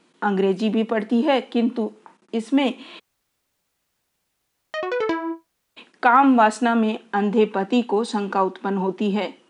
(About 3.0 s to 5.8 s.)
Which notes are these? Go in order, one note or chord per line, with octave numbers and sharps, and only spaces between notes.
D#5
F#4
B4
A4
E4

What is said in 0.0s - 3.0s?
अंग्रेज़ी भी पढ़ती है, किंतु इसमें